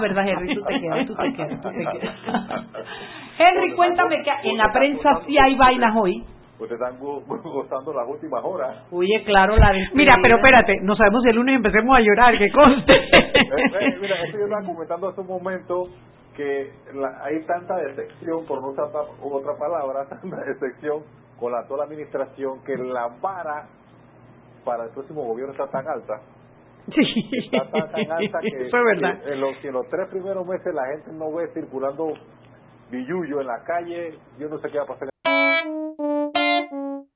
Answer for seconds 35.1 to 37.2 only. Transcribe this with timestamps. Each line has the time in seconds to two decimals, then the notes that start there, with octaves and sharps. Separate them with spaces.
35.26 C#4 E4
35.63 D#4
35.99 D4
36.35 D4 F4
36.72 C#4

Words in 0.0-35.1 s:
verdad, Henry, tú te quedas, tú te quedas, tú te quedas. Henry, cuéntame que en la prensa sí hay vainas hoy. Ustedes están go- gozando las últimas horas. Oye, claro, la despedida. Mira, pero espérate, no sabemos si el lunes empecemos a llorar, que conste. Eh, eh, mira, yo estaba comentando hace un momento que la- hay tanta decepción, por no usar otra, palabra, tanta decepción con la toda la administración que la vara para el próximo gobierno está tan alta. Sí, Está tan, tan alta que, eso es verdad. que en, los, en los tres primeros meses la gente no ve circulando billuyo en la calle, yo no sé qué va a pasar en